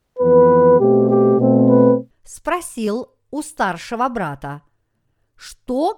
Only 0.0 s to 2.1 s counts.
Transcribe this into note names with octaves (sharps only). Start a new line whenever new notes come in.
F2 E3 B3 B4
B2 A3 C4 G4
G4
B2 A3 C4
B4